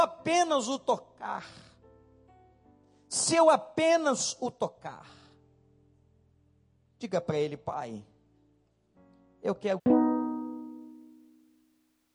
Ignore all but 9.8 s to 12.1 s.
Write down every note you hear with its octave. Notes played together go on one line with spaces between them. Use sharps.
B3 D#4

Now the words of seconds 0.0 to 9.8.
apenas o tocar, se eu apenas o tocar. Diga para ele, pai, eu quero